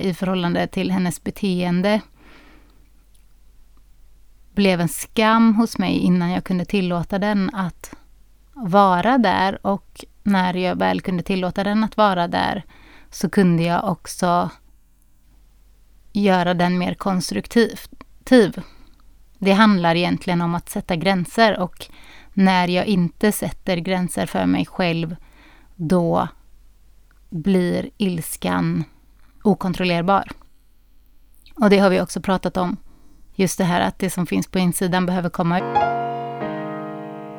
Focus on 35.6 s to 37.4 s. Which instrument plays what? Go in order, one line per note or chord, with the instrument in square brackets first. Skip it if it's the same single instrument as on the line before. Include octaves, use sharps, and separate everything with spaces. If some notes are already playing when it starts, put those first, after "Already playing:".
Already playing: [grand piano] C#3 A#3 F4
[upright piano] G#5
F5
[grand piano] D#3 G#3 D#4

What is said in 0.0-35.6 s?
i förhållande till hennes beteende blev en skam hos mig innan jag kunde tillåta den att vara där. Och när jag väl kunde tillåta den att vara där så kunde jag också göra den mer konstruktiv. Det handlar egentligen om att sätta gränser och när jag inte sätter gränser för mig själv då blir ilskan okontrollerbar. Och det har vi också pratat om. Just det här att det som finns på insidan behöver komma